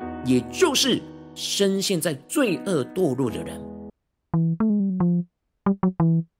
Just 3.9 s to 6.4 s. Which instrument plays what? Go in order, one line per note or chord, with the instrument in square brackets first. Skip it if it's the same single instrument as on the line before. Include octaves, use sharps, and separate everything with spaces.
[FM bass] E3
A3
G#3
G3
F#3
F3
G3
F#3
E3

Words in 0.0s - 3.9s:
也就是深陷在罪恶堕落的人。